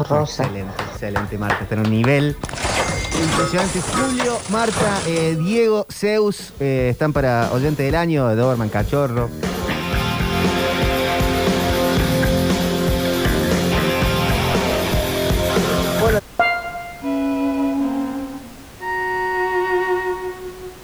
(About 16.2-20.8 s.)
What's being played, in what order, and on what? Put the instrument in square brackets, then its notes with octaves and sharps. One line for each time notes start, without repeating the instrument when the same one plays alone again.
[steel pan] F5
[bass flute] C#4 [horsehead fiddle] B4 E5
[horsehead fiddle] A#3 C4
[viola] F#4 [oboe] A#5